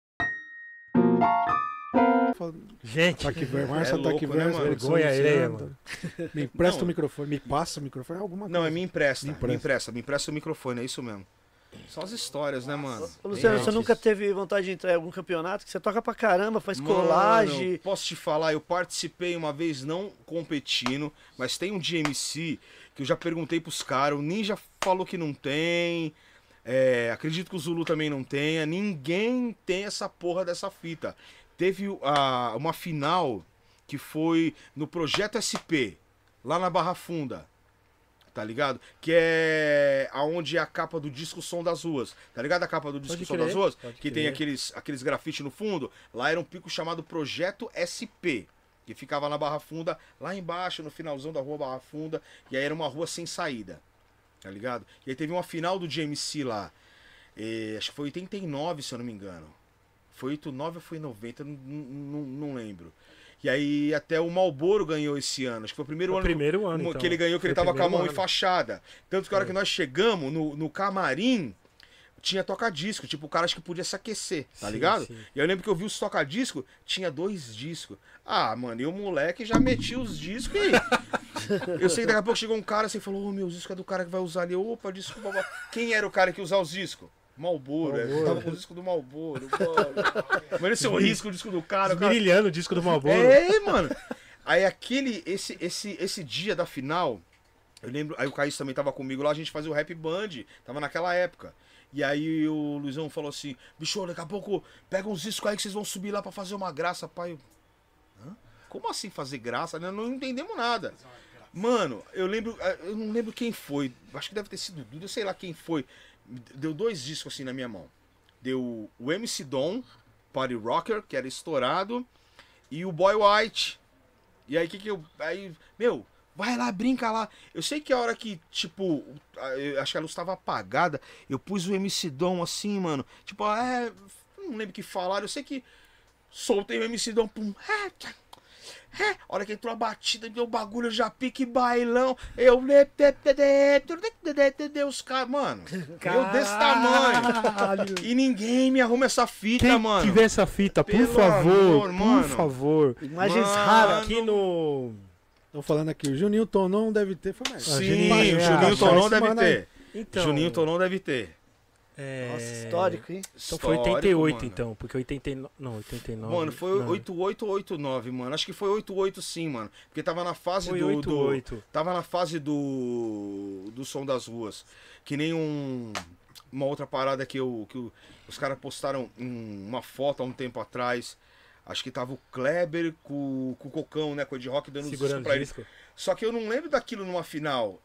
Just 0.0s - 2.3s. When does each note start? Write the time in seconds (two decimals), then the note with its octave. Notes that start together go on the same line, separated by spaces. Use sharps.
0.20 A#6
0.94 B2 F3 A#3
1.21 F5 A5 A#5 C#6
1.47 D6 D#6 A6
1.94 B3 C4 A#4 B4 F5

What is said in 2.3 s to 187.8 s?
Fala, Gente, Ataque Verso, Márcio É Ataque louco, né, Verso, mano? produção Vergonha alheia, Luciano. Me empresta Não. o microfone, me passa o microfone, alguma Não, é coisa. me empresta, Me me empresta. empresta, me empresta o microfone, é isso mesmo. São as histórias, né, mano? Ô, Luciano, Tem você antes. nunca teve vontade de entrar em algum campeonato? Que você toca pra caramba, faz Mano, colagem. posso te falar, eu participei uma vez não competindo, mas tem um DMC que eu já perguntei pros caras, o Ninja falou que não tem. é, acredito que o Zulu também não tenha. Ninguém tem essa porra dessa fita. Teve a, uma final que foi no Projeto SP, lá na Barra Funda. Tá ligado? Que é aonde é a capa do disco Som das Ruas. Tá ligado a capa do disco Pode Som crer, das Ruas? pode Que tem crer. aqueles, aqueles grafite no fundo. Lá era um pico chamado Projeto SP. Que ficava na Barra Funda, lá embaixo, no finalzão da rua Barra Funda. E aí era uma rua sem saída. Tá ligado? E aí teve uma final do GMC lá. eh, acho que foi 89, se eu não me engano. Foi 89 ou foi 90, não, não, não lembro. E aí até o Malboro ganhou esse ano. Acho que foi o primeiro o ano primeiro ano, um- então. que ele ganhou, que Foi ele tava com a mão ano. enfaixada. Tanto que a hora que nós chegamos no, no camarim, tinha toca-disco. Tipo, o cara acho que podia se aquecer, tá Sim, ligado? sim. E eu lembro que eu vi os toca-disco, tinha dois discos. Ah, mano, e o moleque já metia os discos e. eu sei que daqui a pouco chegou um cara assim e falou: Ô meu, os discos é do cara que vai usar ali. Opa, desculpa. mas Quem era o cara que ia usar os discos? Malboro, é. Malboro. Tava com o disco do Malboro. Mano, esse é o risco, o disco do cara. Brilhando o disco do Malboro. É, mano. Aí aquele, esse, esse, esse dia da final, eu lembro, aí o Caís também tava comigo lá, a gente fazia o Rap Band, tava naquela época. E aí o Luizão falou assim, bicho, daqui a pouco pega uns discos aí que vocês vão subir lá pra fazer uma graça, pai. Hã? Como assim fazer graça? Nós Não entendemos nada. Mano, eu lembro, eh, eu não lembro quem foi, acho que deve ter sido Duda, eu sei lá quem foi. Deu dois discos assim na minha mão. Deu o MC Dom, Party Rocker, que era estourado, e o Boy White. E aí, que que eu. Aí, meu, vai lá, brinca lá. Eu sei que a hora que, tipo, acho que a luz tava apagada, eu pus o MC Dom assim, mano. Tipo, é. Não lembro o que falaram, eu sei que soltei o MC Dom, pum. é. É, a hora que entrou a batida, deu bagulho, eu já pique bailão. Eu. Os caras, mano. Eu desse tamanho. E ninguém me arruma essa fita, Quem mano. tiver essa fita, por Pelo favor, amor, por mano. favor. Imagens raras. Aqui no. Estão falando aqui, o Juninho Tonon deve ter. Foi mais. Sim, Juninho- o ah, Juninho só Tonon deve ter. Então, Juninho Tonon deve ter. é... Nossa, histórico, hein? Então foi Histórico, 88, mano. então, porque 89. Não, 89. Mano, foi não. 88 ou 89, mano. Acho que foi 88 sim, mano. Porque tava na fase Foi do, do. 88. Tava na fase do. Do som das ruas. Que nem um. Uma outra parada que, eu, que os caras postaram um- uma foto há um tempo atrás. Acho que tava o Kleber com, com o Cocão, né? Com o Ed Rock dando Segurando pra o ele. disco. Só que eu não lembro daquilo numa final.